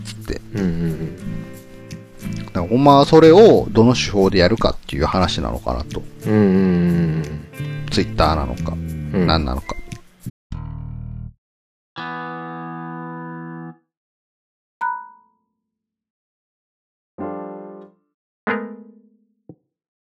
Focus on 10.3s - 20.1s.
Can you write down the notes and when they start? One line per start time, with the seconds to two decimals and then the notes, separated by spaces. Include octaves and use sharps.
10.52 D#1
11.98 E3 B3
14.81 A#5 B5 F#6
17.18 F3 G3 D4 F4 A4
18.47 G#3 A3 B3 G#4 A#4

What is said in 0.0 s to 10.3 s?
つって。うんうんだからほんまはそれをどの手法でやるかっていう話なのかなと。うん。うんうんツイッターなのか、うん。何なのか。